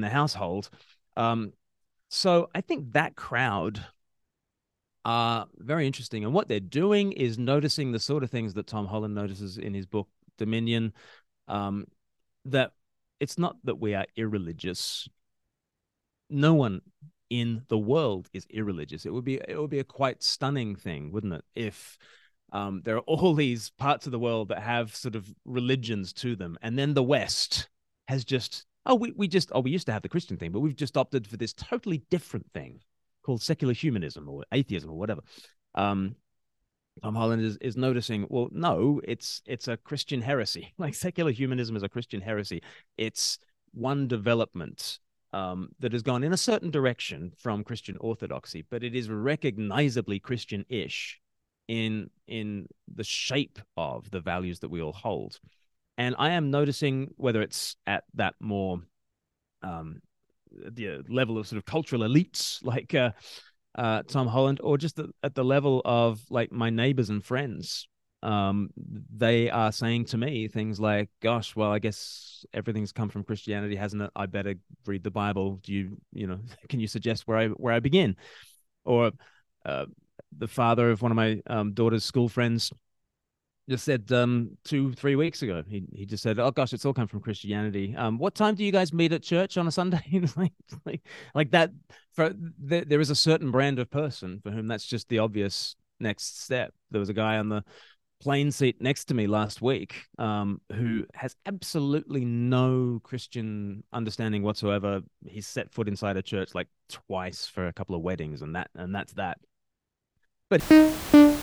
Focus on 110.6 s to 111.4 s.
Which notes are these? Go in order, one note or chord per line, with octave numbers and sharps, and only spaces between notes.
D#4
D4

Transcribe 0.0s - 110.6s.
the household. Um, so I think that crowd are very interesting, and what they're doing is noticing the sort of things that Tom Holland notices in his book Dominion. Um, that it's not that we are irreligious no one in the world is irreligious. It would be it would be a quite stunning thing, wouldn't it? If um, there are all these parts of the world that have sort of religions to them, and then the West has just oh we we just oh we used to have the Christian thing, but we've just opted for this totally different thing called secular humanism or atheism or whatever. Um, Tom Holland is, is noticing, well, no, it's it's a Christian heresy. Like secular humanism is a Christian heresy. It's one development um, that has gone in a certain direction from Christian orthodoxy, but it is recognizably Christian-ish in in the shape of the values that we all hold. And I am noticing whether it's at that more um, the level of sort of cultural elites like uh, uh, Tom Holland, or just the, at the level of like my neighbors and friends um, they are saying to me things like, "Gosh, well, I guess everything's come from Christianity, hasn't it? I better read the Bible. Do you, you know, can you suggest where I where I begin?" Or uh, the father of one of my um, daughter's school friends just said um, two, three weeks ago. He he just said, "Oh gosh, it's all come from Christianity." Um, what time do you guys meet at church on a Sunday? like, like, like that. For there, there is a certain brand of person for whom that's just the obvious next step. There was a guy on the plane seat next to me last week um, who has absolutely no Christian understanding whatsoever. He's set foot inside a church like twice for a couple of weddings, and that and that's that. But